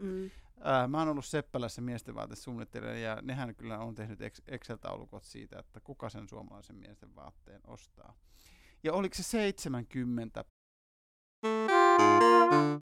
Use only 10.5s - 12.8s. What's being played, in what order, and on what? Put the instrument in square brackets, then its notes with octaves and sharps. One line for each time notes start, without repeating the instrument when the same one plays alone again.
[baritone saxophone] A3
[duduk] F4 [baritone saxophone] G4
[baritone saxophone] G#2
A#3
D3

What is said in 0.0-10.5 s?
Mm. mä oon ollut Seppälässä miesten vaatesuunnittelijana ja nehän kyllä on tehnyt Excel-taulukot siitä, että kuka sen suomalaisen miesten vaatteen ostaa. Ja oliko se 70